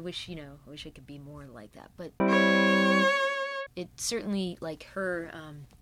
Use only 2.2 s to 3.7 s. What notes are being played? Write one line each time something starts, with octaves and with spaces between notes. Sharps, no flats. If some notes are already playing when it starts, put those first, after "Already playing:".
Already playing: G3 C4 E4
C#5